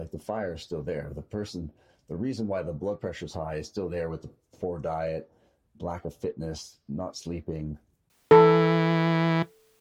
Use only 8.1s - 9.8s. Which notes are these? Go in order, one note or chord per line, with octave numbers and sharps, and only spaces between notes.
E3 A4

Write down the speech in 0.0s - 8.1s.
Like the fire is still there. The person, the reason why the blood pressure is high is still there with the poor diet, lack of fitness, not sleeping.